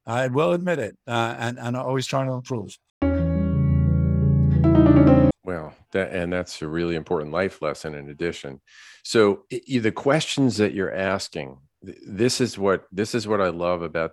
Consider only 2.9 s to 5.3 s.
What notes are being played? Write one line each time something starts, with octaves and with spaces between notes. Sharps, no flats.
E2 C#4
E3
G3
C#3
E2
E3
G3
C#3
E2
E3
E4
G3 D#4
C#3 D4
C#4
C4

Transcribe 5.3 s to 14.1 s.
Well, that, and that's a really important life lesson in addition. So the questions that you're asking, this is what this is what I love about